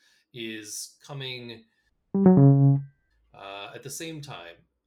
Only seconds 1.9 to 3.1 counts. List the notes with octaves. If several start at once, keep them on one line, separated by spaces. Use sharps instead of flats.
G3
F#3
C#3